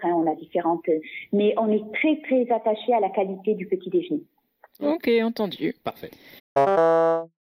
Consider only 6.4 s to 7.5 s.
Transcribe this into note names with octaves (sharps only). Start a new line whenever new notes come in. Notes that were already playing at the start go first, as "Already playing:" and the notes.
C#3
G3
E3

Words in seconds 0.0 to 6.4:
Hein, on a différentes, mais on est très très attaché à la qualité du petit déjeuner. Ok, entendu. Parfait.